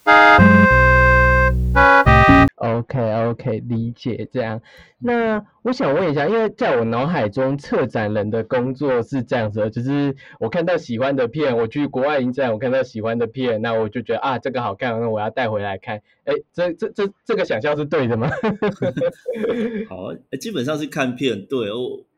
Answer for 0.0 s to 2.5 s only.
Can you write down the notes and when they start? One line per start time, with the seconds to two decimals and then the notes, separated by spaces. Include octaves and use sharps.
0.07 D#4 G#4 F5
0.38 G2 F#3 G#3 C5
0.70 B1
1.76 C#4 B4
2.06 C2 A2 G4 D#5
2.27 E1 A#1 C#4